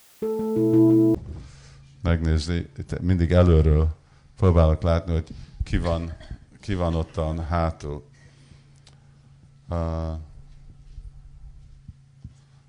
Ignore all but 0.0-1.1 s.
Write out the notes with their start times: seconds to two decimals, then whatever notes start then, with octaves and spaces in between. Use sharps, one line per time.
0.22 A3 A4
0.39 A3
0.56 B2 E4
0.73 B2 E4
0.90 A3 E4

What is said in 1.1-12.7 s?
megnézni, itt mindig előről próbálok látni, hogy ki van, ki van ottan hátul. Uh,